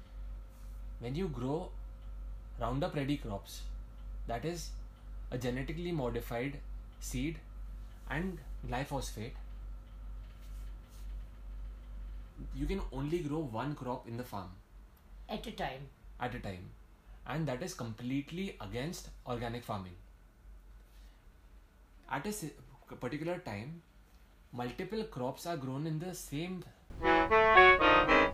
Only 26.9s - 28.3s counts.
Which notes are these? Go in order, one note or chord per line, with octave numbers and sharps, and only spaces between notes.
E3 F#3
A3
F#3 F#4 C#5
D3 D#3 F3 D#4
D#3 E3 G#3 C4 C#4